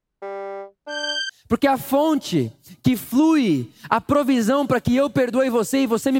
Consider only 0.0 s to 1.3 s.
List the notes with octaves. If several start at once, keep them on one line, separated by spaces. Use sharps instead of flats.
G3
D4 G6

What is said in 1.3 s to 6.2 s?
Porque a fonte que flui a provisão para que eu perdoe você e você me